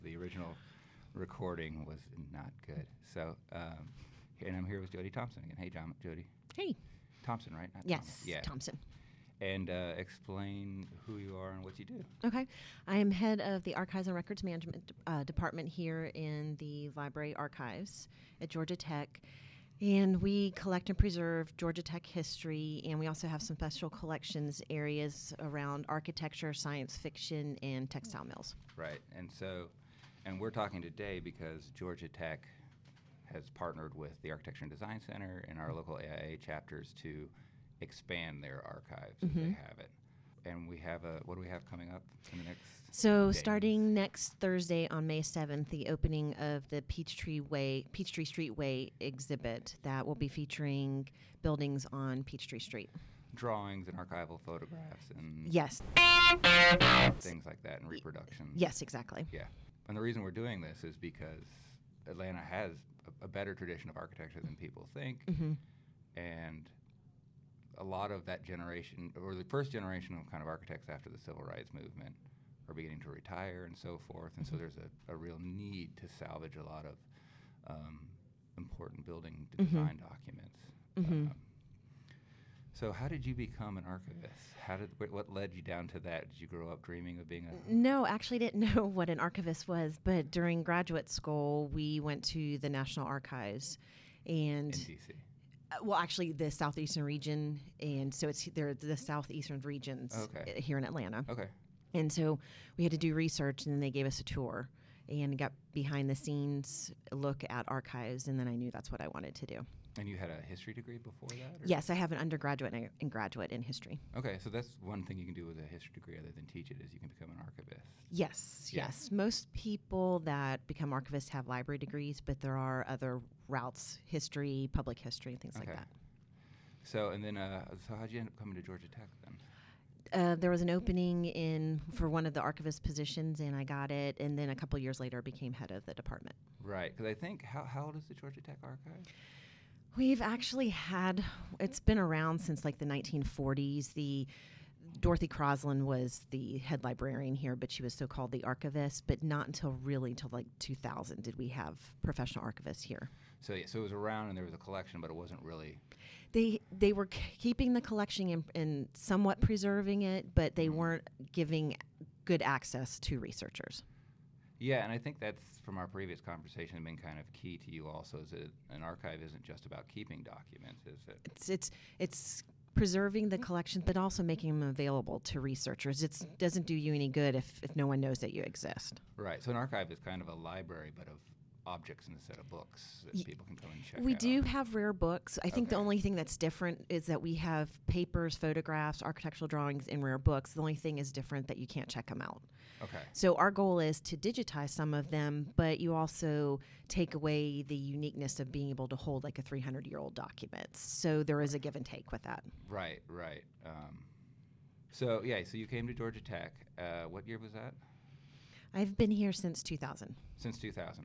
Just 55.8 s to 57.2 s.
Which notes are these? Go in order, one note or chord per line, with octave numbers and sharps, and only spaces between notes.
F4
F3
B1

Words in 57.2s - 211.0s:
things like that and reproductions. Yes, exactly. Yeah. And the reason we're doing this is because Atlanta has a, a better tradition of architecture than people think. Mm-hmm. And a lot of that generation, or the first generation of kind of architects after the civil rights movement, are beginning to retire and so forth. And Mm-hmm. so there's a, a real need to salvage a lot of um, important building Mm-hmm. design documents. Um, so, how did you become an archivist? How did wh- what led you down to that? Did you grow up dreaming of being a No, actually didn't know what an archivist was, but during graduate school, we went to the National Archives and in DC? Uh, well, actually the southeastern region, and so it's they're the southeastern regions Okay. here in Atlanta. Okay. And so we had to do research, and then they gave us a tour and got behind the scenes look at archives, and then I knew that's what I wanted to do. And you had a history degree before that? or- Yes, I have an undergraduate and and graduate in history. Okay, so that's one thing you can do with a history degree other than teach it is you can become an archivist. Yes, Yeah. yes. Most people that become archivists have library degrees, but there are other routes, history, public history, and things Okay. like that. So and then uh, so how'd you end up coming to Georgia Tech then? Uh, there was an opening in for one of the archivist positions, and I got it. And then a couple years later, became head of the department. Right, because I think how how old is the Georgia Tech archive? We've actually had it's been around since like the 1940s. The Dorothy Crosland was the head librarian here, but she was so called the archivist. But not until really until like 2000 did we have professional archivists here. So yeah, so it was around and there was a collection, but it wasn't really. They they were k- keeping the collection and, and somewhat preserving it, but they mm-hmm. weren't giving good access to researchers. Yeah, and I think that's from our previous conversation been kind of key to you also is that an archive isn't just about keeping documents, is it? It's it's it's preserving the collections, but also making them available to researchers. It doesn't do you any good if, if no one knows that you exist. Right. So an archive is kind of a library, but of objects instead of books that people can go and check We out. do have rare books. I think the only thing that's different is that we have papers, photographs, architectural drawings, and rare books. The only thing is different that you can't check them out. Okay. So our goal is to digitize some of them, but you also take away the uniqueness of being able to hold like a 300 year old document. So there is a give and take with that. Right, right. Um, so yeah, so you came to Georgia Tech. Uh, what year was that? I've been here since 2000. Since 2000.